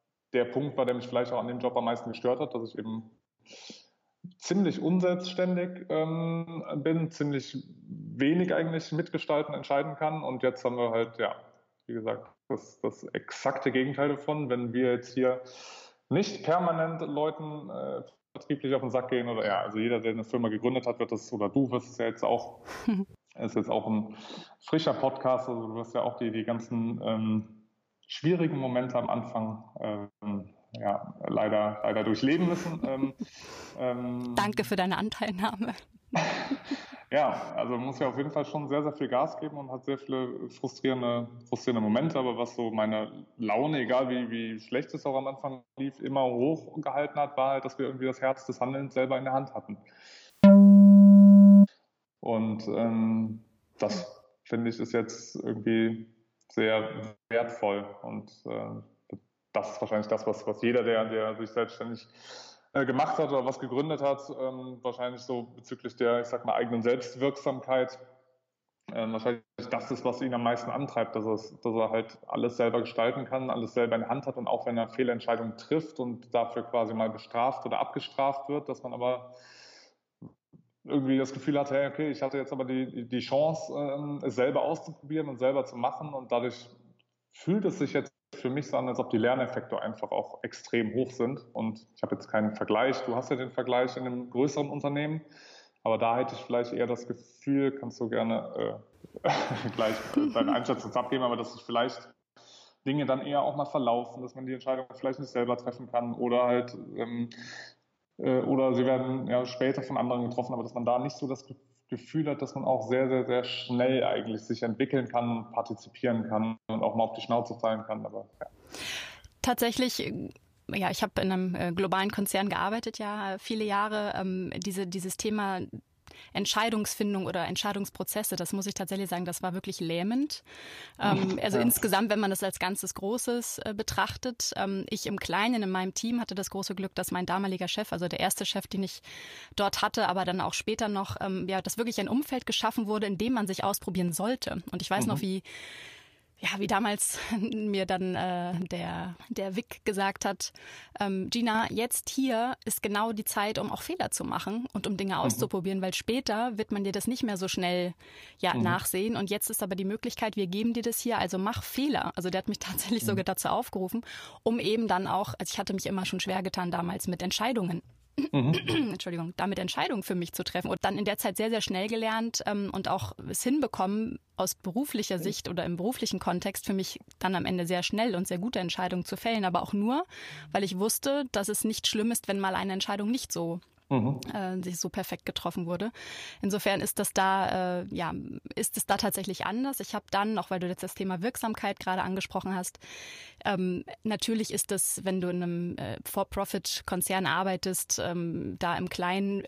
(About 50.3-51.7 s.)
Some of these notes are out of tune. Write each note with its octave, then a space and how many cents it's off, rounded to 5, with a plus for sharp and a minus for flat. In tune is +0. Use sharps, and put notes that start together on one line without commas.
G3 +30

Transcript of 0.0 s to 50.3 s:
der Punkt war, der mich vielleicht auch an dem Job am meisten gestört hat, dass ich eben ziemlich unselbstständig ähm, bin, ziemlich wenig eigentlich mitgestalten, entscheiden kann. Und jetzt haben wir halt, ja, wie gesagt, das, das exakte Gegenteil davon. Wenn wir jetzt hier nicht permanent Leuten äh, vertrieblich auf den Sack gehen oder ja, also jeder, der eine Firma gegründet hat, wird das, oder du wirst es ja jetzt auch ist jetzt auch ein frischer Podcast, also du wirst ja auch die, die ganzen ähm, schwierigen Momente am Anfang ähm, ja, leider, leider durchleben müssen. Ähm, ähm, Danke für deine Anteilnahme. ja, also man muss ja auf jeden Fall schon sehr, sehr viel Gas geben und hat sehr viele frustrierende, frustrierende Momente, aber was so meine Laune, egal wie, wie schlecht es auch am Anfang lief, immer hochgehalten hat, war halt, dass wir irgendwie das Herz des Handelns selber in der Hand hatten.